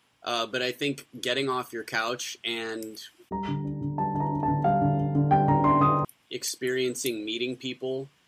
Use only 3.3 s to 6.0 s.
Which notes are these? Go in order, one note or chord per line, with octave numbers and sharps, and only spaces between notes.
G3 A#5
D3
D4
D3
G3 A5
D3 A5
A#5
D4
A5
D3
G3 F5
D3
D4
D3
G3 G5
D3 A#5
D4 C6
D3 D#6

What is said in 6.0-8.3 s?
experiencing meeting people,